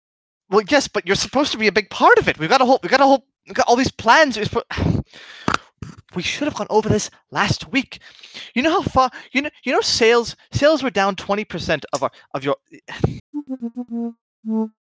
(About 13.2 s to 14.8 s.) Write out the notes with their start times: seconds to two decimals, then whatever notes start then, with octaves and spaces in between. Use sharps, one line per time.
13.34 D4
13.48 C4
13.61 A#3
13.76 B3
13.89 A#3
14.45 A3